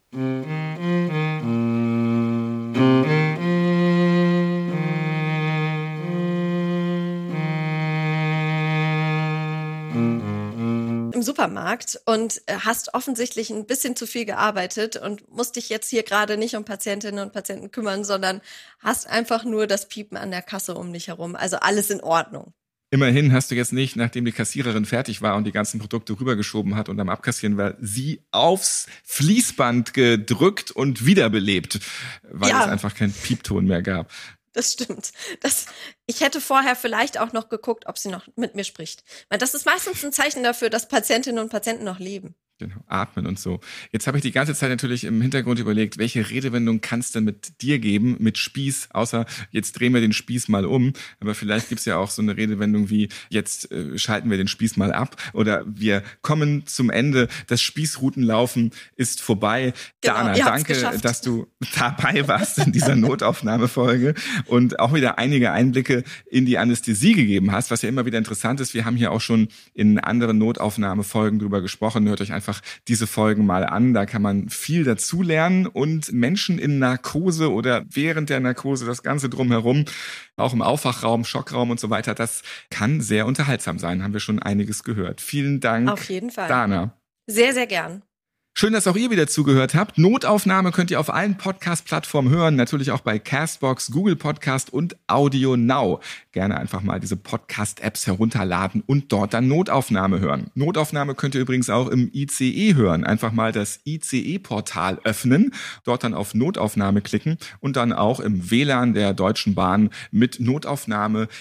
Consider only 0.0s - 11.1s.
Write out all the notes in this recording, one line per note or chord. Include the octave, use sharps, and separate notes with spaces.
C3
D#3
F3
D#3
A#2
C3
D#3
F3
D#3
F3
D#3
A#2
G#2
A#2